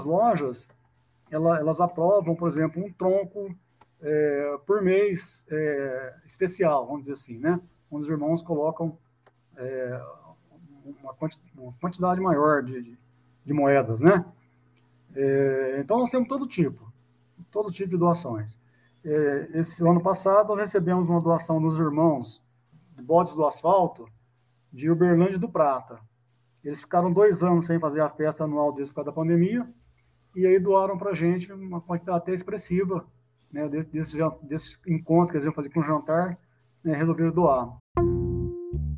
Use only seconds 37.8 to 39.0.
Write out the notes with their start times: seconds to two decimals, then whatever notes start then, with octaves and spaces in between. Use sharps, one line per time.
37.97 B1 F2 B2 F4
38.73 D2